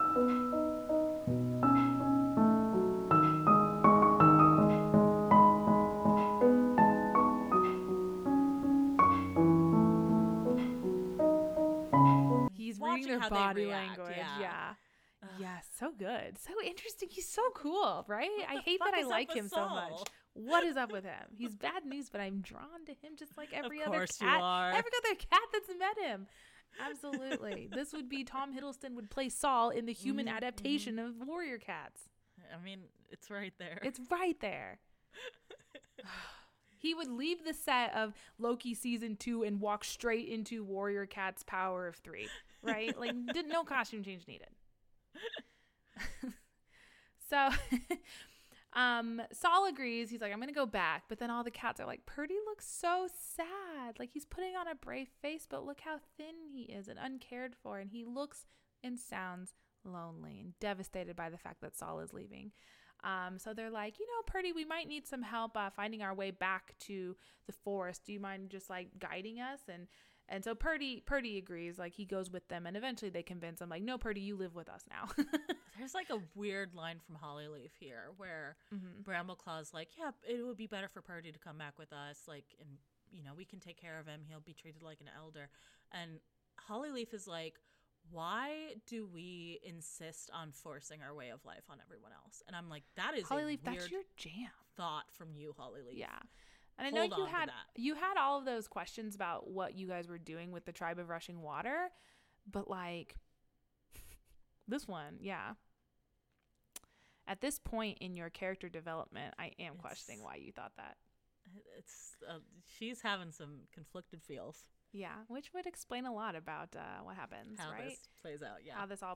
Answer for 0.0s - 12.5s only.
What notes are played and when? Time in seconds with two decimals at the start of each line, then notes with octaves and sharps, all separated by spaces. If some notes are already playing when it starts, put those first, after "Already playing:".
Already playing: E6
0.16 B3
0.52 D#4
0.89 D#4
1.27 B2
1.63 C#4 E6
2.00 C#4
2.37 A3
2.73 F#3
3.11 D#3 E6
3.47 G#3 D#6
3.84 G#3 C#6
4.02 C#6
4.20 D#3 E6
4.39 D#6
4.58 G#3
4.94 G#3
5.31 G#3 B5
5.67 G#3
6.05 G#3
6.41 B3
6.78 G#3 A5
7.15 B3 C#6
7.52 F#3 D#6
7.88 F#3
8.26 C#4
8.63 C#4
8.99 F#2 C#6
9.36 E3
9.73 A3
10.09 A3
10.45 B3
10.83 F#3
11.19 D#4
11.56 D#4
11.93 C#3 B5
12.30 B3